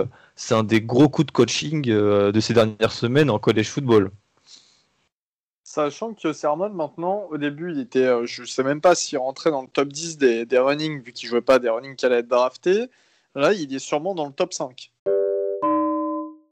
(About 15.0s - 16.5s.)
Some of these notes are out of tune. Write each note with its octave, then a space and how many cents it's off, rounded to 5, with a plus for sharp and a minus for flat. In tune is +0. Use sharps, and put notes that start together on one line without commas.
G4 +20 B4 +0 D5 -5
D#4 +0 D5 +0 C6 -45